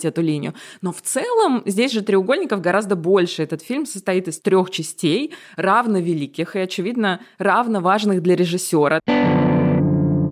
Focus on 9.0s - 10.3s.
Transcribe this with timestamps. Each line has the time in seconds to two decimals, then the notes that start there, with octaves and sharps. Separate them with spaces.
9.08 B3 D4
9.23 F#2 D3 F3